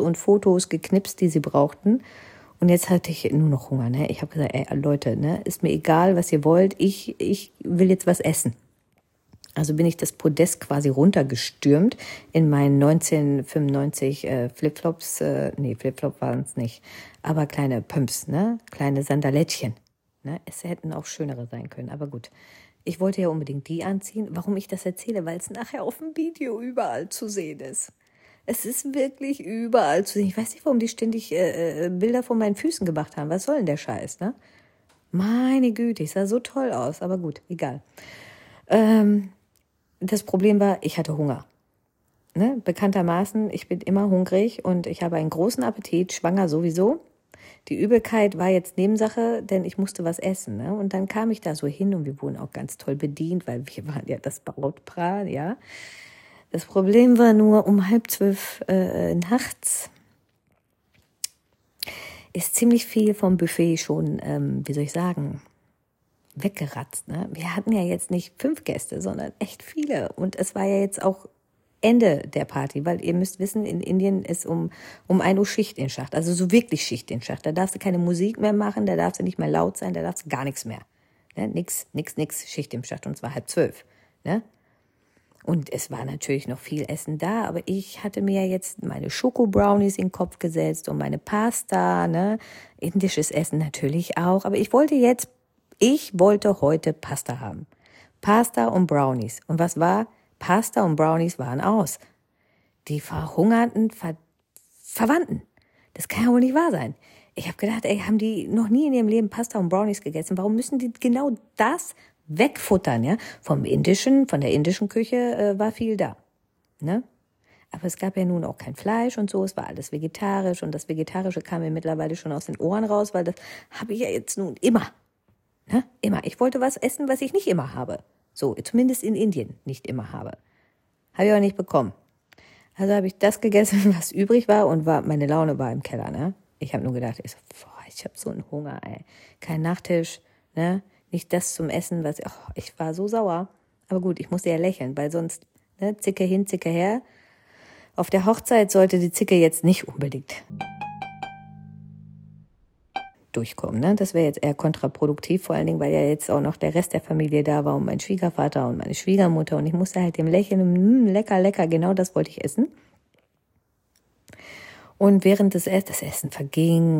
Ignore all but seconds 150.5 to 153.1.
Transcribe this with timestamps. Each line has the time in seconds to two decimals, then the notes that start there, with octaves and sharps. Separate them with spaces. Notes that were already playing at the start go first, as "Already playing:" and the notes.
Already playing: G#2 D#3 G3
150.61 G5
150.81 G#5
151.02 G5
151.23 G5
152.96 G5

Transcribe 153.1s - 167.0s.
durchkommen. Ne? Das wäre jetzt eher kontraproduktiv, vor allen Dingen, weil ja jetzt auch noch der Rest der Familie da war und mein Schwiegervater und meine Schwiegermutter und ich musste halt dem lächeln, mh, hm, lecker, lecker, genau das wollte ich essen. Und während des Essens, das Essen verging